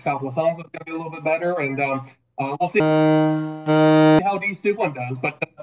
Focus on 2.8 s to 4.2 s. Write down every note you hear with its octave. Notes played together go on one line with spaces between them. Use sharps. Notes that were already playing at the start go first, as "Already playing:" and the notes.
Already playing: D#3
D#3